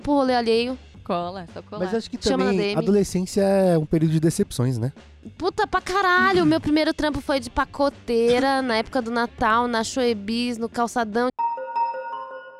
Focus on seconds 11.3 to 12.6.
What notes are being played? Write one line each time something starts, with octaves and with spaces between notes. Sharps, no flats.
A#5
C5
A#5
C5
C6
C5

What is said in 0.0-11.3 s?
pro rolê alheio. Cola, só colar. Mas acho que Chama na também DM. adolescência é um período de decepções, né? Puta pra caralho, meu primeiro trampo foi de pacoteira na época do Natal, na Shoebis, no calçadão